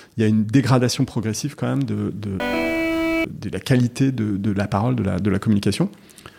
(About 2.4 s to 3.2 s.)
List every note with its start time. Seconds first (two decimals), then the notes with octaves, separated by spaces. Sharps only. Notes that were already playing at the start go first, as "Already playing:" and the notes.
Already playing: G3 B3 D4
2.53 E4